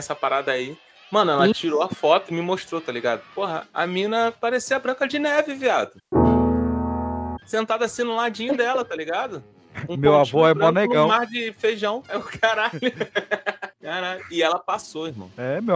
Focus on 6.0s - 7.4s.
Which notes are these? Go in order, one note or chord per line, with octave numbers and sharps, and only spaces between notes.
E2 B2 A3 F#4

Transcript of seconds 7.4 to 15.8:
Sentada assim no ladinho dela, tá ligado? Um Meu avô é mó branco negão. num mar de feijão. É o caralho. caralho. E ela passou, irmão. É, meu